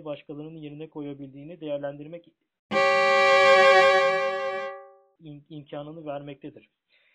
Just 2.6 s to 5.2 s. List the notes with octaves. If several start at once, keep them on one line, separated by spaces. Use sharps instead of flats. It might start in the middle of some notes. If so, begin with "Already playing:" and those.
G4 C#5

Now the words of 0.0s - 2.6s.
başkalarının yerine koyabildiğini değerlendirmek